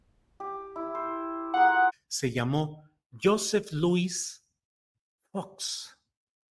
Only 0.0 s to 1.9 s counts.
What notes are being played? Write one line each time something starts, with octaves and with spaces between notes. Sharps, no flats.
G4
E4
C5
F4 G#4 A#4 F#5